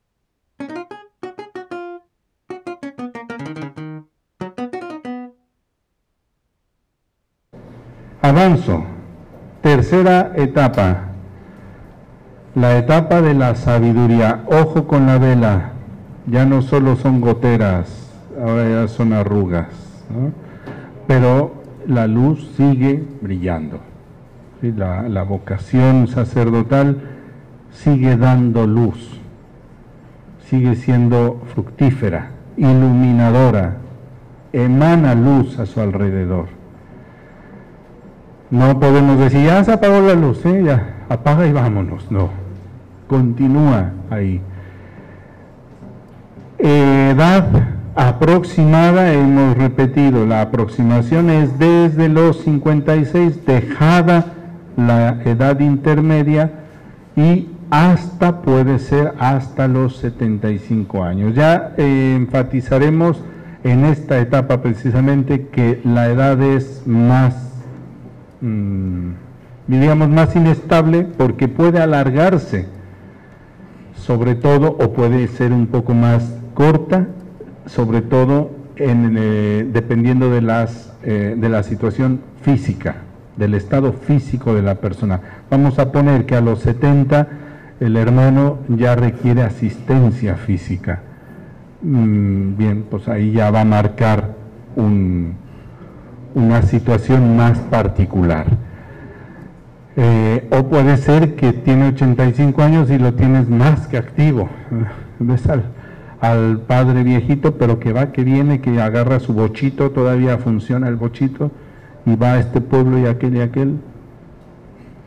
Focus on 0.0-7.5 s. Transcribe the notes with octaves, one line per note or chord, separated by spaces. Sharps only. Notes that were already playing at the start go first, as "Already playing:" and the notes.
C#4
D#4
F4
G#4
F#4
G#4
F#4
F4
F#4
F4
C#4
B3
A#3
A#3
C#3
D#3
D#3
C#3
D#3
F#3
B3
F#4
F4
D#4
B3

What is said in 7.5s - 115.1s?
avanzo. Tercera etapa, la etapa de la sabiduría. Ojo con la vela, ya no solo son goteras, ahora ya son arrugas. ¿no? pero la luz sigue brillando. La, vocación sacerdotal sigue dando luz, sigue siendo fructífera, iluminadora, emana luz a su alrededor. No podemos decir, ya se apagó la luz, ¿eh? ya, apaga y vámonos. No, continúa ahí. Edad aproximada, hemos repetido, la aproximación es desde los 56, dejada la edad intermedia y hasta, puede ser hasta los 75 años. Ya eh, enfatizaremos en esta etapa precisamente que la edad es más, mm, diríamos, más inestable porque puede alargarse, sobre todo, o puede ser un poco más corta sobre todo en, eh, dependiendo de, las, eh, de la situación física, del estado físico de la persona. Vamos a poner que a los 70 el hermano ya requiere asistencia física. Mm, bien, pues ahí ya va a marcar una situación más particular. Eh, o puede ser que tiene 85 años y lo tienes más que activo. ¿Ves? Al padre viejito, pero que va, que viene, que agarra su bochito, todavía funciona el bochito, y va a este pueblo y aquel y aquel.